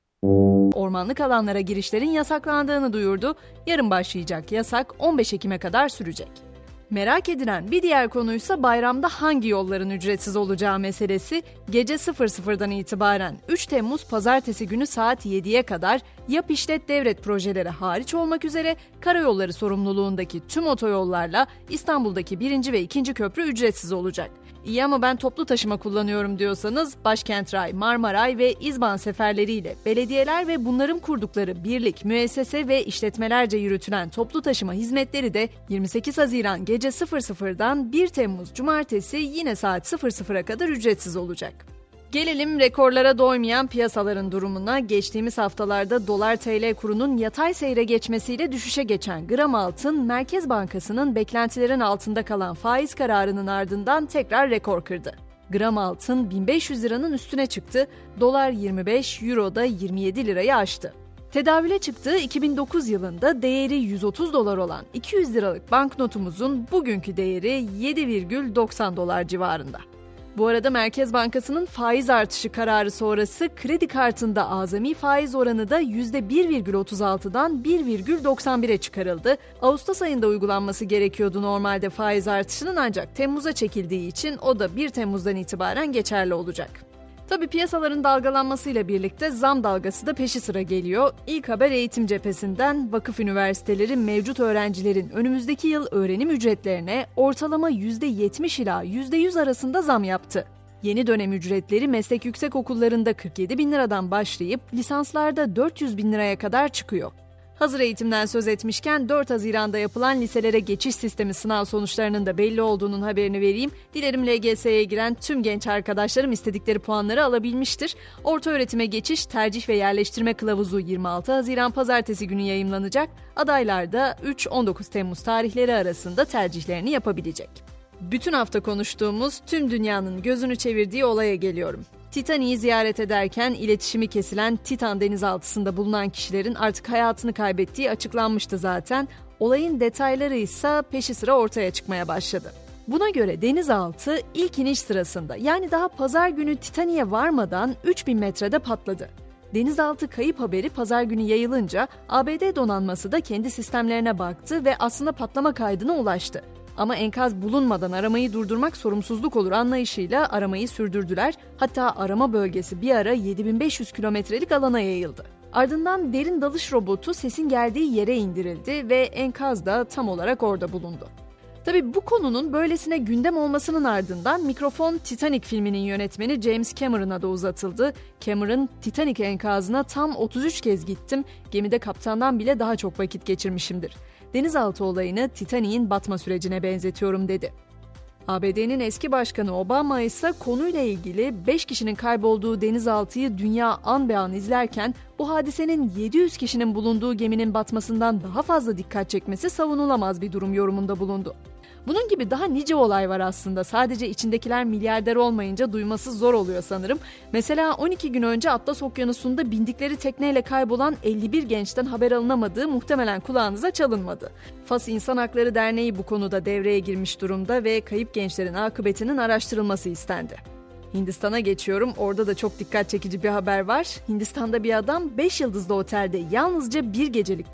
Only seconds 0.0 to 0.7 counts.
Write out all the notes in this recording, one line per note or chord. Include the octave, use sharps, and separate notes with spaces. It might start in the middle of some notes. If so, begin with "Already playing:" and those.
G2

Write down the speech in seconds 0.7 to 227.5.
ormanlık alanlara girişlerin yasaklandığını duyurdu. Yarın başlayacak yasak 15 Ekim'e kadar sürecek. Merak edilen bir diğer konuysa bayramda hangi yolların ücretsiz olacağı meselesi. Gece 00'dan itibaren 3 Temmuz pazartesi günü saat 7'ye kadar yap işlet devret projeleri hariç olmak üzere karayolları sorumluluğundaki tüm otoyollarla İstanbul'daki 1. ve 2. köprü ücretsiz olacak. İyi ama ben toplu taşıma kullanıyorum diyorsanız Başkent Ray, Marmaray ve İzban seferleriyle belediyeler ve bunların kurdukları birlik, müessese ve işletmelerce yürütülen toplu taşıma hizmetleri de 28 Haziran gece 00'dan 1 Temmuz Cumartesi yine saat 00'a kadar ücretsiz olacak. Gelelim rekorlara doymayan piyasaların durumuna. Geçtiğimiz haftalarda dolar TL kurunun yatay seyre geçmesiyle düşüşe geçen gram altın, Merkez Bankası'nın beklentilerin altında kalan faiz kararının ardından tekrar rekor kırdı. Gram altın 1500 liranın üstüne çıktı, dolar 25, euro da 27 lirayı aştı. Tedavüle çıktığı 2009 yılında değeri 130 dolar olan 200 liralık banknotumuzun bugünkü değeri 7,90 dolar civarında. Bu arada Merkez Bankası'nın faiz artışı kararı sonrası kredi kartında azami faiz oranı da %1,36'dan 1,91'e çıkarıldı. Ağustos ayında uygulanması gerekiyordu normalde faiz artışının ancak Temmuz'a çekildiği için o da 1 Temmuz'dan itibaren geçerli olacak. Tabi piyasaların dalgalanmasıyla birlikte zam dalgası da peşi sıra geliyor. İlk haber eğitim cephesinden vakıf üniversiteleri mevcut öğrencilerin önümüzdeki yıl öğrenim ücretlerine ortalama %70 ila %100 arasında zam yaptı. Yeni dönem ücretleri meslek yüksek okullarında 47 bin liradan başlayıp lisanslarda 400 bin liraya kadar çıkıyor. Hazır eğitimden söz etmişken 4 Haziran'da yapılan liselere geçiş sistemi sınav sonuçlarının da belli olduğunun haberini vereyim. Dilerim LGS'ye giren tüm genç arkadaşlarım istedikleri puanları alabilmiştir. Orta öğretime geçiş tercih ve yerleştirme kılavuzu 26 Haziran pazartesi günü yayımlanacak. Adaylar da 3-19 Temmuz tarihleri arasında tercihlerini yapabilecek. Bütün hafta konuştuğumuz tüm dünyanın gözünü çevirdiği olaya geliyorum. Titanic'i ziyaret ederken iletişimi kesilen Titan denizaltısında bulunan kişilerin artık hayatını kaybettiği açıklanmıştı zaten. Olayın detayları ise peşi sıra ortaya çıkmaya başladı. Buna göre denizaltı ilk iniş sırasında yani daha pazar günü Titanic'e varmadan 3000 metrede patladı. Denizaltı kayıp haberi pazar günü yayılınca ABD donanması da kendi sistemlerine baktı ve aslında patlama kaydına ulaştı. Ama enkaz bulunmadan aramayı durdurmak sorumsuzluk olur anlayışıyla aramayı sürdürdüler. Hatta arama bölgesi bir ara 7500 kilometrelik alana yayıldı. Ardından derin dalış robotu sesin geldiği yere indirildi ve enkaz da tam olarak orada bulundu. Tabi bu konunun böylesine gündem olmasının ardından mikrofon Titanic filminin yönetmeni James Cameron'a da uzatıldı. Cameron, Titanic enkazına tam 33 kez gittim, gemide kaptandan bile daha çok vakit geçirmişimdir denizaltı olayını Titanic'in batma sürecine benzetiyorum dedi. ABD'nin eski başkanı Obama ise konuyla ilgili 5 kişinin kaybolduğu denizaltıyı dünya an be an izlerken bu hadisenin 700 kişinin bulunduğu geminin batmasından daha fazla dikkat çekmesi savunulamaz bir durum yorumunda bulundu. Bunun gibi daha nice olay var aslında. Sadece içindekiler milyarder olmayınca duyması zor oluyor sanırım. Mesela 12 gün önce Atlas Okyanusu'nda bindikleri tekneyle kaybolan 51 gençten haber alınamadığı muhtemelen kulağınıza çalınmadı. Fas İnsan Hakları Derneği bu konuda devreye girmiş durumda ve kayıp gençlerin akıbetinin araştırılması istendi. Hindistan'a geçiyorum. Orada da çok dikkat çekici bir haber var. Hindistan'da bir adam 5 yıldızlı otelde yalnızca bir gecelik